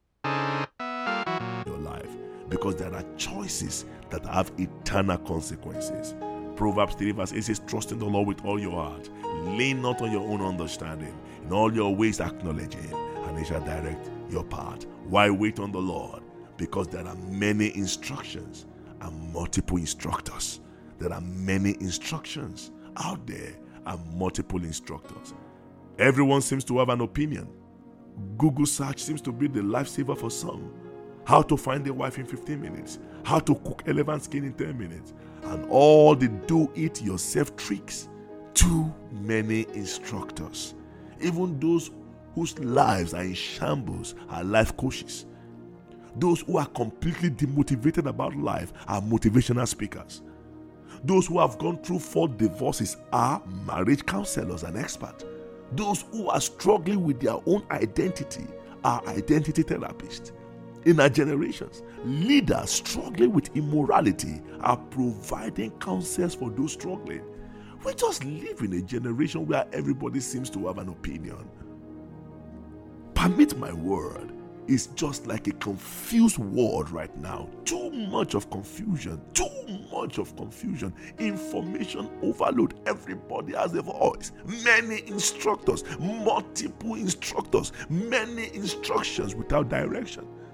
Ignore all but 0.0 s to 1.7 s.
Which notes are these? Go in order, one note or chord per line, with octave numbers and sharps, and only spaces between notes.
C#3 D4 D#4 G#4 A4 C5
B3 E5
G3 A#3 F4 A4 F5
E3 F#3 E4 F#4
A#2 F#3